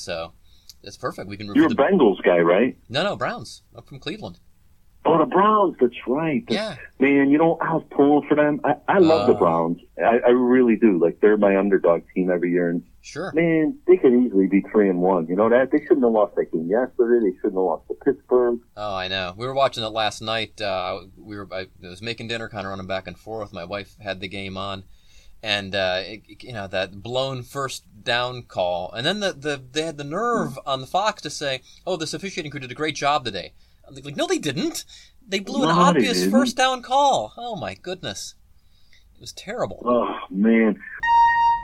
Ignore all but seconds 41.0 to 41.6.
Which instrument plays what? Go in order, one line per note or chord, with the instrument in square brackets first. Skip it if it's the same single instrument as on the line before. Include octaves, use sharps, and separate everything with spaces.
[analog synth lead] A#5